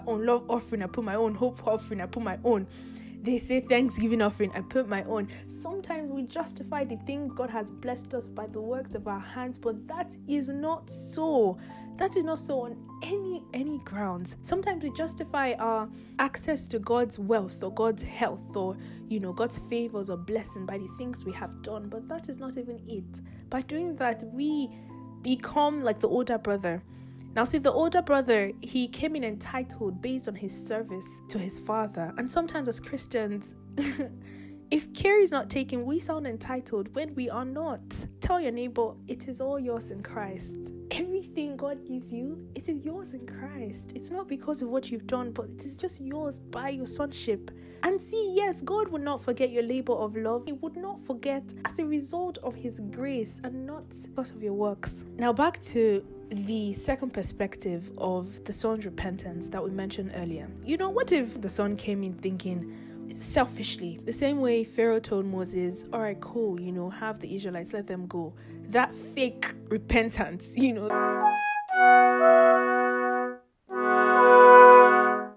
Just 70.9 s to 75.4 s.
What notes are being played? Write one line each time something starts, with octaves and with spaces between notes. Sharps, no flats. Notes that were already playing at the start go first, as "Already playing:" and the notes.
Already playing: G#3 B3 F#4
G#5
B3 F#4 F#5
E5
G#3 B3 F#4
B4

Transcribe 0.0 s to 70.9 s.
own love offering. I put my own hope offering. I put my own. They say Thanksgiving offering, I put my own. Sometimes we justify the things God has blessed us by the works of our hands, but that is not so. That is not so on any any grounds. Sometimes we justify our access to God's wealth or God's health or you know God's favors or blessing by the things we have done, but that is not even it. By doing that, we become like the older brother now, see, the older brother, he came in entitled based on his service to his father. And sometimes, as Christians, If care is not taken, we sound entitled when we are not. Tell your neighbor, it is all yours in Christ. Everything God gives you, it is yours in Christ. It's not because of what you've done, but it is just yours by your sonship. And see, yes, God would not forget your labor of love. He would not forget as a result of His grace and not because of your works. Now, back to the second perspective of the son's repentance that we mentioned earlier. You know, what if the son came in thinking, selfishly, the same way Pharaoh told Moses, All right, cool, you know, have the Israelites, let them go. That fake repentance, you know,